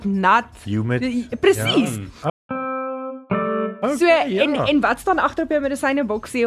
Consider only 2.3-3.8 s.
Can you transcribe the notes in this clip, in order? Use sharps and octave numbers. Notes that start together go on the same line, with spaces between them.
C4
G3 A3 D5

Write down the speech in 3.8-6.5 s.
Okay, so en ja. en wat staan agter op jou medisyneboksie